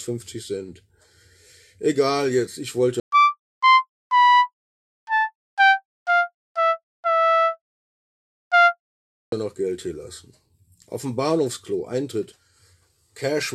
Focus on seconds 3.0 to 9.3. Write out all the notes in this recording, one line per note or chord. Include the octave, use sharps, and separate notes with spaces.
D6
C6
B5
A5
G5
F5
E5
E5
F5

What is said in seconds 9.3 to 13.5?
ja noch Geld hier lassen. Auf dem Bahnhofsklo, Eintritt. Cash,